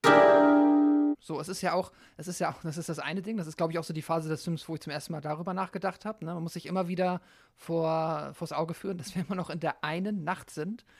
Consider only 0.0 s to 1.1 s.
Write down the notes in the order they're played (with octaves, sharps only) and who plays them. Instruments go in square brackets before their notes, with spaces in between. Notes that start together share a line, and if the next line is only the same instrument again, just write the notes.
[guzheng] D4 E4 G4 G#4 A#4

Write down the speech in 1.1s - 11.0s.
So, es ist ja auch, es ist ja auch, das ist das eine Ding. Das ist, glaube ich, auch so die Phase des Films, wo ich zum ersten Mal darüber nachgedacht habe. Ne? Man muss sich immer wieder vor vors Auge führen, dass wir immer noch in der einen Nacht sind.